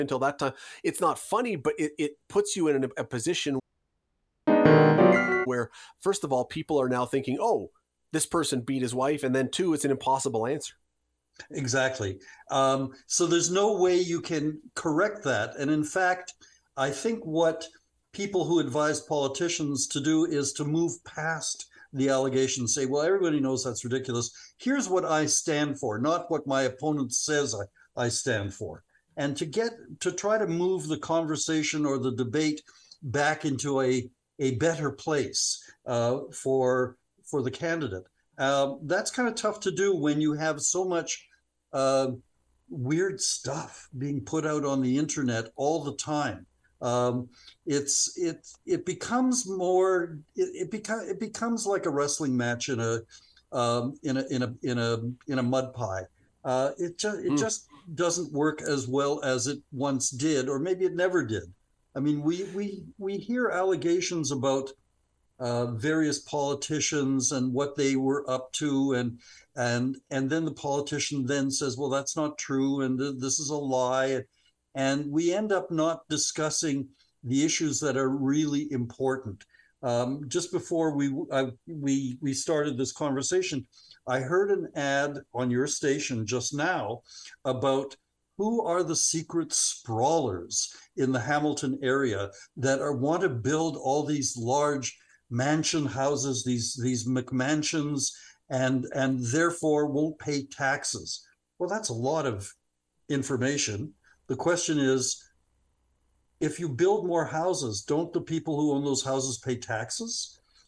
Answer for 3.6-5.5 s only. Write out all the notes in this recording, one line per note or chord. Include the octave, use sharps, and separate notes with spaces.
G#3 B3 D4 D#4
B2 D3 D#3 G#3
F#3 B3 F4 G4 D5
F6 B6 C7
F#4 B6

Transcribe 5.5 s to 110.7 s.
where first of all people are now thinking oh this person beat his wife and then two it's an impossible answer. Exactly. Um, so there's no way you can correct that. And in fact i think what people who advise politicians to do is to move past the allegations, say, well, everybody knows that's ridiculous. Here's what I stand for, not what my opponent says I, I stand for. And to get to try to move the conversation or the debate back into a, a better place uh, for for the candidate. Uh, that's kind of tough to do when you have so much uh, weird stuff being put out on the internet all the time um, it's it it becomes more it, it becomes it becomes like a wrestling match in a um, in a in a in a in a mud pie. Uh, it just it mm. just doesn't work as well as it once did, or maybe it never did. I mean, we we we hear allegations about uh, various politicians and what they were up to, and and and then the politician then says, "Well, that's not true, and th- this is a lie." And we end up not discussing the issues that are really important. Um, just before we I, we we started this conversation, I heard an ad on your station just now about who are the secret sprawlers in the Hamilton area that are want to build all these large mansion houses, these these McMansions, and and therefore won't pay taxes. Well, that's a lot of information. The question is if you build more houses, don't the people who own those houses pay taxes?